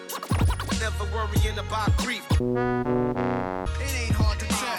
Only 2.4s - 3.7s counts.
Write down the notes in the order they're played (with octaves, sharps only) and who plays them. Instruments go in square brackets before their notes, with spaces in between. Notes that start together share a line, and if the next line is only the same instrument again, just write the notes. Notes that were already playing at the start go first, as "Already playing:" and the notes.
Already playing: [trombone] B2
[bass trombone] B3
[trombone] B2 [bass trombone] D3
[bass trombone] F#2 [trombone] B2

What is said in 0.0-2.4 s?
Never worrying about grief.